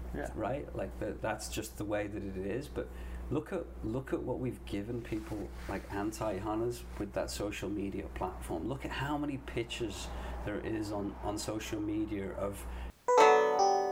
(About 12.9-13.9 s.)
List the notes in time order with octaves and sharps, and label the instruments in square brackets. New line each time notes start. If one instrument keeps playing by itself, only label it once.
[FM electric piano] B4
[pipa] D3 F#3 B3 [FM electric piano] A4
[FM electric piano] G4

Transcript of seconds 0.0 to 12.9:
Yeah. Right, like the, that's just the way that it is. But look at look at what we've given people like anti-hunters with that social media platform. Look at how many pictures there is on on social media of